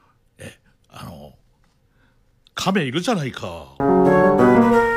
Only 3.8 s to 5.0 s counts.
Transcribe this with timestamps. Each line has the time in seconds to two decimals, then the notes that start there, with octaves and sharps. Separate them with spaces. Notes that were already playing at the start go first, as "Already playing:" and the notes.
Already playing: C#3
3.88 F#3
4.05 D3 C#5
4.22 G3
4.38 B2 B4
4.55 A#3
4.61 B4
4.72 A#4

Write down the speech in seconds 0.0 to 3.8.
えあの亀いるじゃないか。